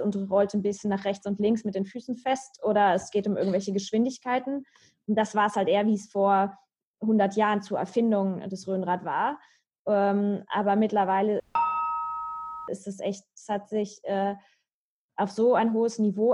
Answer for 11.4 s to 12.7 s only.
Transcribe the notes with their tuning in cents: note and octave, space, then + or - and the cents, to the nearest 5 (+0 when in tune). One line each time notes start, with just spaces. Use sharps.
A#5 +0 D#6 +45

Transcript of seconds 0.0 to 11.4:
und rollt ein bisschen nach rechts und links mit den Füßen fest oder es geht um irgendwelche Geschwindigkeiten. Und das war es halt eher, wie es vor 100 Jahren zur Erfindung des Röhnrad war. Ähm, aber mittlerweile